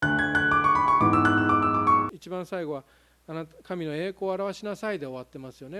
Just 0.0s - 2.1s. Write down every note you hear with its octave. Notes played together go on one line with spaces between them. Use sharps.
D2 D3 A3 F#6
G#6
F#6
D6
C#6
B5
C#6
G#2 E3 B3 D6
E6
F#6
E6
D6
E6
D6
C#6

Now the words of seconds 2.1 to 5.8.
一番最後はあなた神の栄光を表しなさいで終わってますよね。